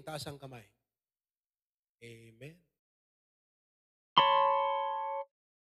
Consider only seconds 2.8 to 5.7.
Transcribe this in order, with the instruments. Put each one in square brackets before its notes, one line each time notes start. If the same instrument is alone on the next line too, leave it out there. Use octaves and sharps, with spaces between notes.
[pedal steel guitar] C#5 A5 B5 C6